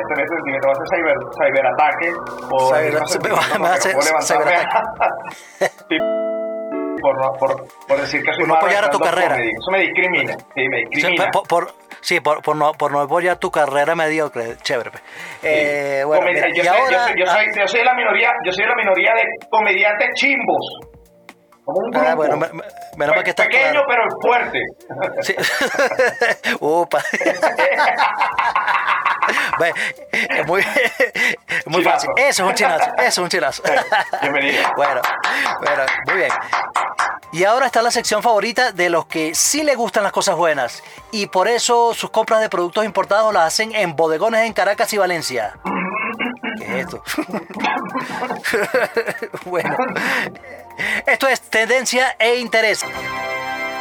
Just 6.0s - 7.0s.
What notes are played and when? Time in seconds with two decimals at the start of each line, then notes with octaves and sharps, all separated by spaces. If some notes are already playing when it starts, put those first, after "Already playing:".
Already playing: A3 C4 E4 A4 E5
6.72 D4 F#4 A4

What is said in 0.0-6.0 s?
dicta los sentimientos, va a hacer cyber, cyberataque por Cyber- me va a hacer porque puedo levantarme cyberataque. sí,